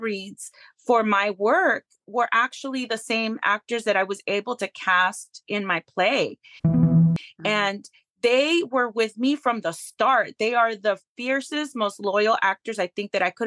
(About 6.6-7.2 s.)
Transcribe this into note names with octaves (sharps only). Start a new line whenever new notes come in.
E3
B3
E3